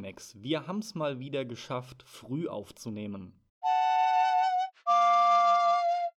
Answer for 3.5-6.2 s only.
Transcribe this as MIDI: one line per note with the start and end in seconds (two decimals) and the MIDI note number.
3.64 4.65 78
3.64 4.45 81
4.87 6.05 77
4.87 5.79 86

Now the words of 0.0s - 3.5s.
Max. Wir haben's mal wieder geschafft, früh aufzunehmen.